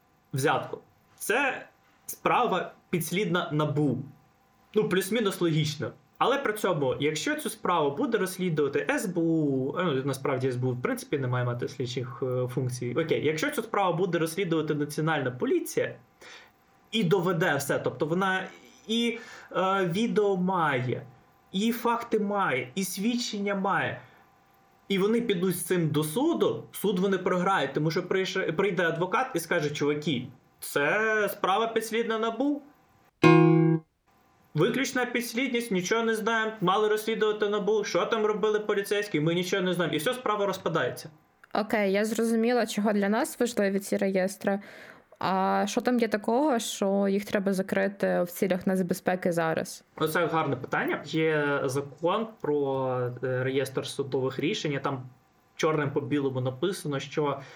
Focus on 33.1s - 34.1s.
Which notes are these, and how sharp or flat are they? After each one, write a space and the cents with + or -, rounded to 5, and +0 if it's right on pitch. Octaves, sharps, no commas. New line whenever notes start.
E3 -40 F4 +30